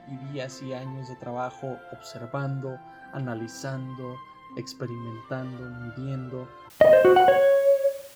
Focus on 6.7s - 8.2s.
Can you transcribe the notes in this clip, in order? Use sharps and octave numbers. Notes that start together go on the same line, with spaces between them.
D#5
C5
F#4
F#5
C#5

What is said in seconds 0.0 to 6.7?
y días y años de trabajo observando, analizando, experimentando, midiendo,